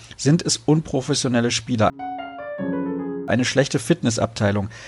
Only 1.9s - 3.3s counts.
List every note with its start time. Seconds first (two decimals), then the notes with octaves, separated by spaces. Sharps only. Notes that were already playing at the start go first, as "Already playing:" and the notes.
Already playing: C#3
1.99 F#5
2.18 F5
2.38 D5
2.58 F#2 C#3 F3 C#5
2.73 B4
2.86 A4
2.99 G#4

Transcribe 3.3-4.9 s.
Eine schlechte Fitnessabteilung?